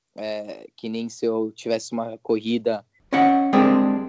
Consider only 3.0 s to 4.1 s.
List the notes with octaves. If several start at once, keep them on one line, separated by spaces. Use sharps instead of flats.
C#4 D#5 F#5
G3 G#3 C4 D4 G#4 A#4